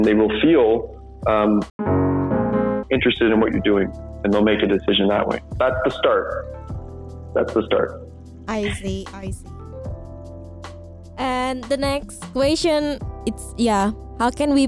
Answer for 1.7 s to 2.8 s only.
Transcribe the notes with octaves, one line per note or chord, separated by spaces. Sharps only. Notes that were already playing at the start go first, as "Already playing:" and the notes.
G#3
F#1 F#2 C#3 F#3
A#1 A#2 G#3 C4
G#3 C4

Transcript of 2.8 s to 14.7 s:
interested in what you're doing, and they'll make a decision that way. That's the start. That's the start. I see, I see. And the next question, it's yeah, how can we